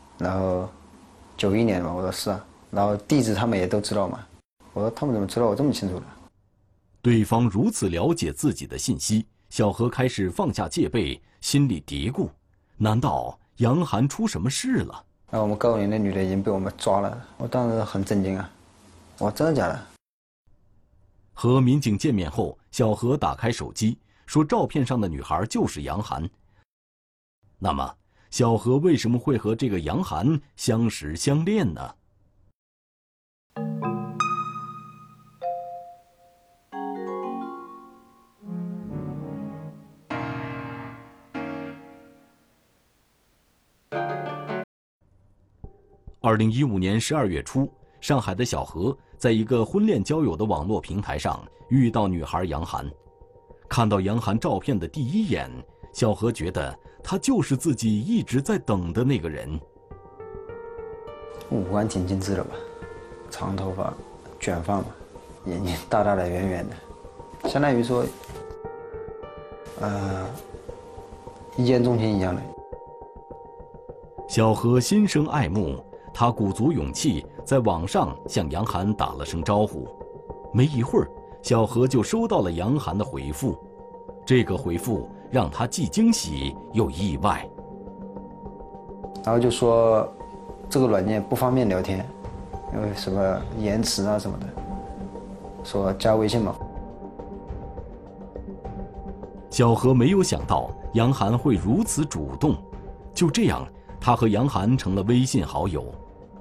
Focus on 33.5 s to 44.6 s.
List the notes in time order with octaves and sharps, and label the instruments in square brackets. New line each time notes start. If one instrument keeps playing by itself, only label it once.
[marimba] D#3 A3 A#4
B2 G#3 F4
[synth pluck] D#6
[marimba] C5 F5
[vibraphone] G3 C#4 G#4 F#5 G5 A#5
G3 F#4 A#4
F#4 C5 G#5 B5 C#6
F#3 A#3 C#4 G5 C6
F4 C6 C#6
[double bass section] F3 G#3
A1 F#2 D3 D#3 F#3 B3
D#3 G#3 C#4
[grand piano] C2 F#2 A#2 D#3 A#3 D#5
F#2 D#3 A#3 C#4
[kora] D3 F3 D#4 G5
F#3 G#4
D4 D5
F#3 A3 C4